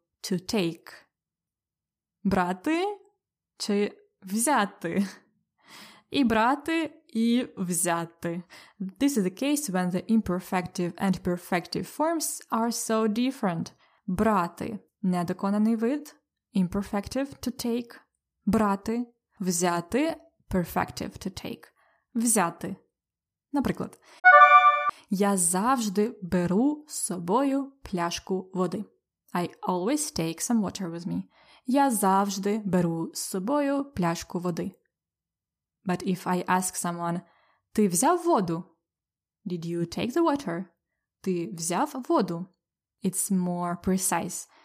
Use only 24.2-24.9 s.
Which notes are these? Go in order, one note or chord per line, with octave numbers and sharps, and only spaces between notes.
F#5
D5
D6